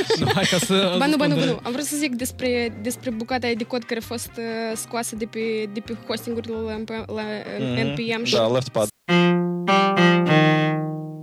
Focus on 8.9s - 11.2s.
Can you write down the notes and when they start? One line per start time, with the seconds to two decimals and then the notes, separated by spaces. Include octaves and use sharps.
9.09 F3
9.68 G3
9.97 F3
10.27 D#3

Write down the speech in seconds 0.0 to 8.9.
Nu, hai ca să... Ba nu, ba nu, ba răspundem. nu. Am vrut să zic despre, despre bucata aia de cod care a fost uh, scoasă de pe, de pe hostingurile la, MP, la Mhm. NPM și Da, left pad.